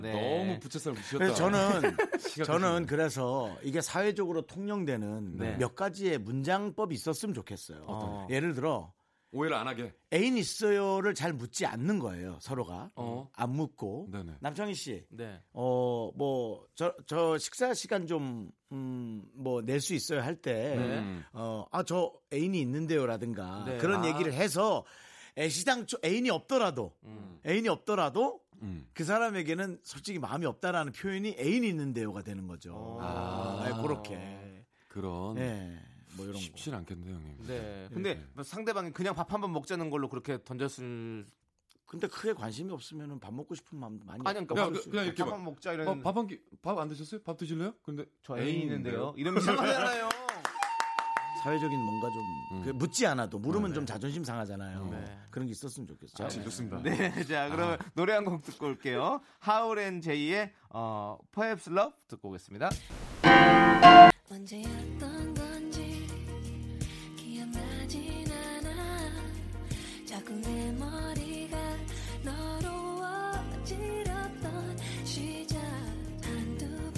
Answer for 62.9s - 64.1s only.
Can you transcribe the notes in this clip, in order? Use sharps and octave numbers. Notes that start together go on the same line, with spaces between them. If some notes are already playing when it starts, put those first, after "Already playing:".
A2 F3 C4
A2 F3 C4 F5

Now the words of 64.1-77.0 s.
언제였던